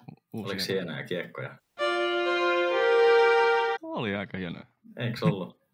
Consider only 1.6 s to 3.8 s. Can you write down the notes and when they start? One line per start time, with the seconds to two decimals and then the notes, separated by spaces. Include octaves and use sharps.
1.79 F4 D5
2.26 C5
2.73 G4 A#4